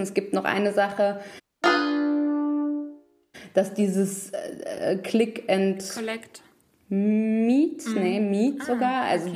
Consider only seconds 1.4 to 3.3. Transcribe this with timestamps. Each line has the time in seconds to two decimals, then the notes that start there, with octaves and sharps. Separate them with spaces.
1.64 D4 F4 G#4 B4